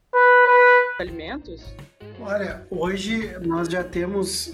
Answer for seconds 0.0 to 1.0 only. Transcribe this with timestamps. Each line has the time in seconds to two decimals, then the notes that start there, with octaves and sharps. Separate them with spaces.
0.15 B4
0.47 B4